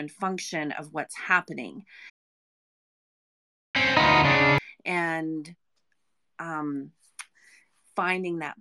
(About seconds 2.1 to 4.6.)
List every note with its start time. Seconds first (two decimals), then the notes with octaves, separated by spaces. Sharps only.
3.76 C4 C#4
3.97 D2 B3 D#4 F4
4.25 C#3 D4